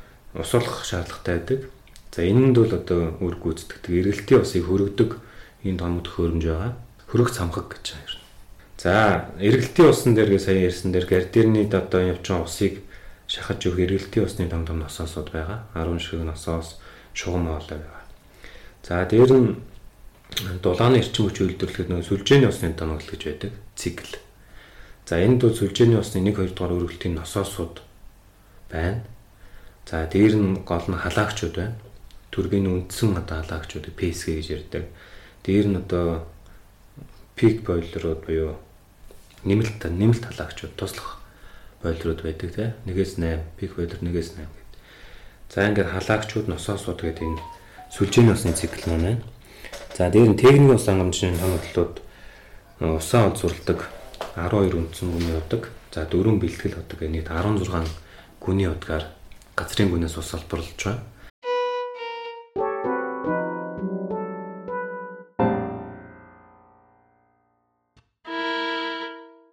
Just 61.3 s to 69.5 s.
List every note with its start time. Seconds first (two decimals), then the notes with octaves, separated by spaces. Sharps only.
61.44 B4
61.96 A#4
62.56 G4 A4 C#5
62.84 C4 F#4 B4
63.24 F3 D#4 B4
63.78 F#3 G3
64.11 A4
64.68 B4
65.39 A#1 F2 A2 G3 C4 A5
68.28 E4 A#4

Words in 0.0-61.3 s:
усуулах шаардлагатай байдаг. За энэнд бол одоо үр гүйцэтгэдэг эргэлтийн усыг хөргөдөг энэ томд хөрөмж байгаа. Хөрөх цамхаг гэж байна. За, эргэлтийн усан дээр сая ярьсан дээр гардерны одоо явж байгаа усыг шахаж өгөх эргэлтийн усны том том носоосууд байгаа. 10 шиг носоос шугам оолоо байгаа. За, дээр нь дулааны эрчим хүч үйлдвэрлэхэд нөгөө сүлжээний усны тоноглол гэж байдаг. Цикл. За, энд бол сүлжээний усны 1 2 дугаар өргөлтийн носоосууд байна. За, дээр нь гол нь халаагчуд байна. Турбины үндсэн одоо халаагчуд PSG гэж ярьдаг. Дээр нь одоо пик бойлерууд буюу нэмэлт нэмэлт халагчуд туслах бойлерууд байдаг тийм нэгээс 8 пик бойлер нэгээс 8 гэдэг. За ингээд халагчуд носоосууд гэдэг энэ сүлжээний усны цикл маань. За дээр нь техникийн ус хангамжны хамтлууд усаа олзурладаг 12 үндсэн гүний удаг. За дөрвөн бэлтгэл удаг нийт 16 гүний удгаар газрын гүнээс ус олборлож байгаа.